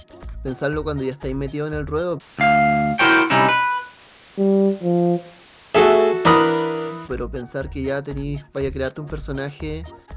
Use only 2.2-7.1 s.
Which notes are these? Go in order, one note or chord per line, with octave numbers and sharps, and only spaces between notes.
D2 F5
E4 F#4 A#4 C5 C#5 G5
C3 G3 C#4 D#4 E4
B4
G3
F3
A3 F#4 G#4 A4 E5
E3 D4 A#4 F#5 B5 D#6